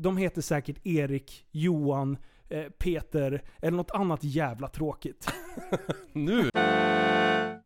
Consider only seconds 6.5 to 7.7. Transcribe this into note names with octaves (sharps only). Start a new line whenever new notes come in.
G2 F3 A3 F#5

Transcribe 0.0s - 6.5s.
De heter säkert Erik, Johan, Peter eller något annat jävla tråkigt. Nu!